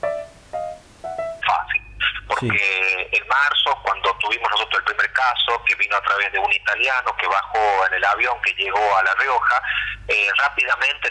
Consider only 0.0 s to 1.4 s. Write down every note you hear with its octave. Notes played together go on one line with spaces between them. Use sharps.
D5 E5
D#5 F5
E5 F#5
E5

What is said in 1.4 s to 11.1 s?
fácil, porque en marzo, cuando tuvimos nosotros el primer caso, que vino a través de un italiano que bajó en el avión que llegó a La Rioja, eh, rápidamente